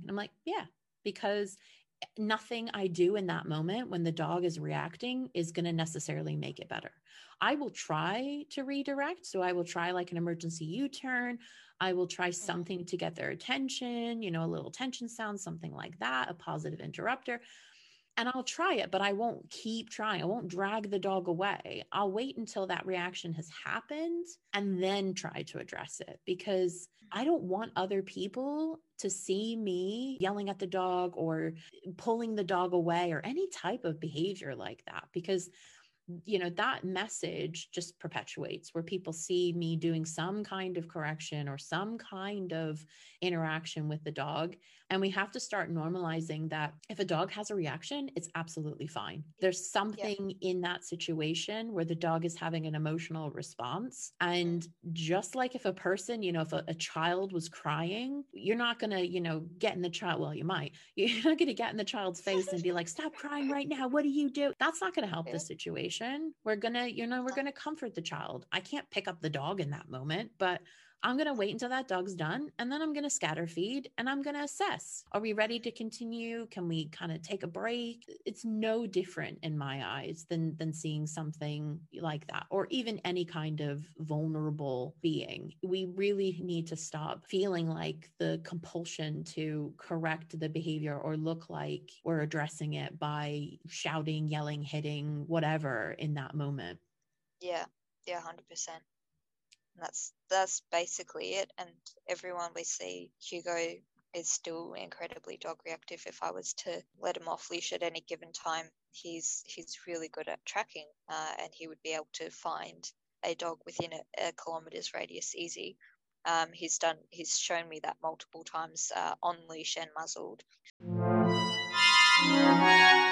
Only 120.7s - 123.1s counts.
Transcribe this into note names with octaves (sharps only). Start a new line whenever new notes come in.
A2 F3
B5
B5 C6 D#6 F6 A6
F3 C#4 D#4
F#4 F#5 G#5 A#5 C#6